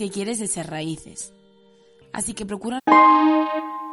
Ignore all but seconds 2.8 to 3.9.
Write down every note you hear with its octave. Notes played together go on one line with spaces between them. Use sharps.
D#4 G#5 C6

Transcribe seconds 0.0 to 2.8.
que quieres ser raíces. Así que procura